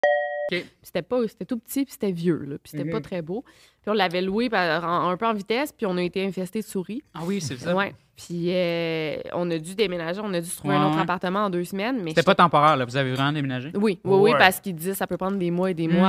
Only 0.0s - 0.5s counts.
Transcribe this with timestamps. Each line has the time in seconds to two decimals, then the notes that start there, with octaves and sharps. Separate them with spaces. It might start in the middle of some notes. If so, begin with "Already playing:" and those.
0.03 D5